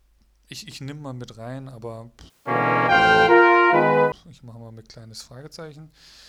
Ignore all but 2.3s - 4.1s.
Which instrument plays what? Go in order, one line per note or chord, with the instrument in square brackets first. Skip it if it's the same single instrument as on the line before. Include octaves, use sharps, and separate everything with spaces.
[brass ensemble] B2 D3 E3 G#3 A#3 C#4
A1 F2 A4 C5 F5 G5
F4 A#4
D#3 G#3 B3 B4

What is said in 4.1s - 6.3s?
ich mache mal mit kleines Fragezeichen.